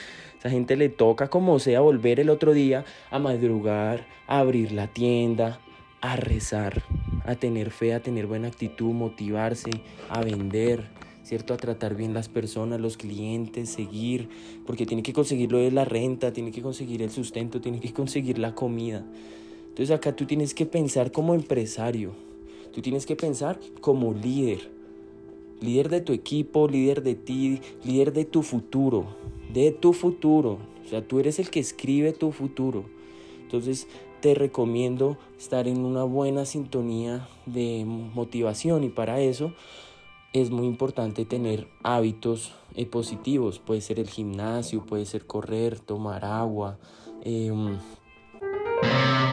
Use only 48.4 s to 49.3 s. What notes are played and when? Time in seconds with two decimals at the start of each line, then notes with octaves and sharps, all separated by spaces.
48.41 G4
48.53 G#4
48.65 A#4
48.77 C5
48.83 A#2
48.90 C3 C#5